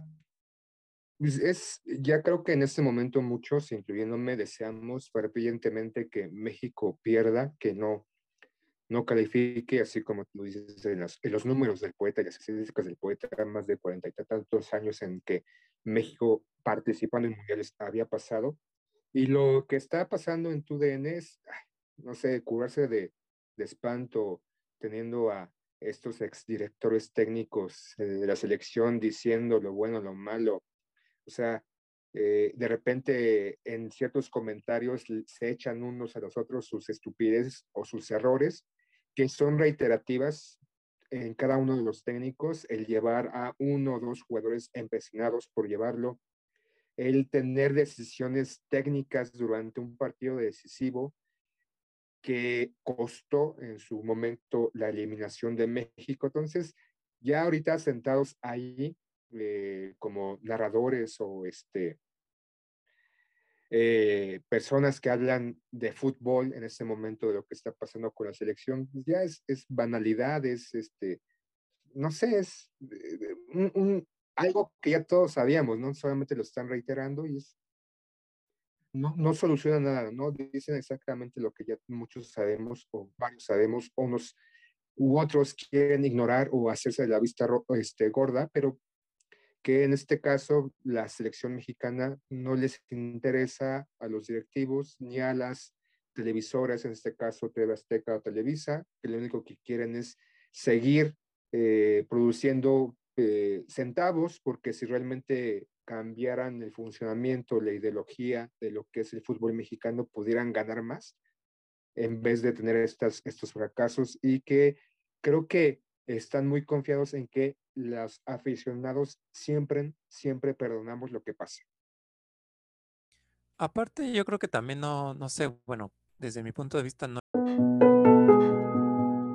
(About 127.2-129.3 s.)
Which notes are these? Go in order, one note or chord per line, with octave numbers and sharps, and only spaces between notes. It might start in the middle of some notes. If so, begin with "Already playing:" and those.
B3
B2
B3 B4
B2 A4
G#3 G#4
B2
B2
B2